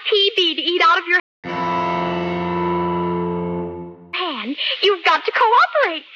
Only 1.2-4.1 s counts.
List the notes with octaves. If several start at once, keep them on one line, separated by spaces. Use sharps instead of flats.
F2 E4